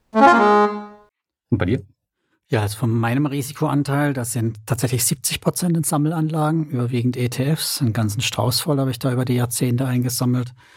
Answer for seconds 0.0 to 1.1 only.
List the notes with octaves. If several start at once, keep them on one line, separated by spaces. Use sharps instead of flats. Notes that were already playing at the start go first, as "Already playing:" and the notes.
A3
C#4
F4
A#3
G#3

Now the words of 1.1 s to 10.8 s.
Und bei dir? Ja, also von meinem Risikoanteil, das sind tatsächlich 70 Prozent in Sammelanlagen, überwiegend ETFs. Einen ganzen Strauß voll habe ich da über die Jahrzehnte eingesammelt.